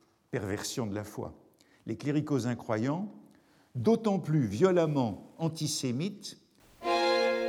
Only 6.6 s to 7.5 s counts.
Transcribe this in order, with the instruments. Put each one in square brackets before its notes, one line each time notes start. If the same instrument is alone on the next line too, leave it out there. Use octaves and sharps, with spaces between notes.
[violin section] A#3 F4 C5 F5 G#5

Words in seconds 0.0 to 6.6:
perversion de la foi. Les cléricos incroyants, d'autant plus violemment antisémites,